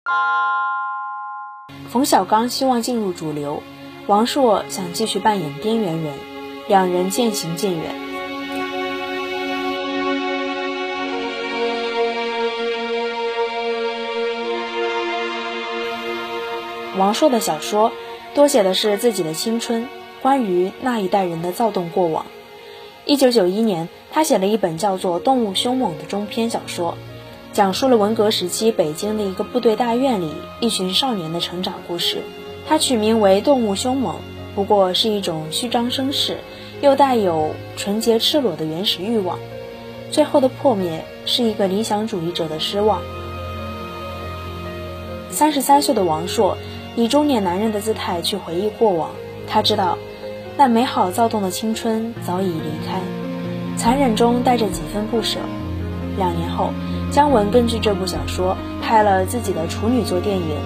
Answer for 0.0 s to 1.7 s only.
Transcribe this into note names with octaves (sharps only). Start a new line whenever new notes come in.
G#5 C6 F6